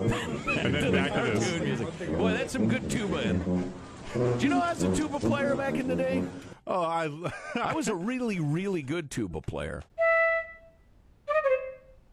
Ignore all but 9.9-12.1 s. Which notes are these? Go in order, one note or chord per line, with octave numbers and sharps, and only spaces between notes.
E5
D5
D#5
C#5
C5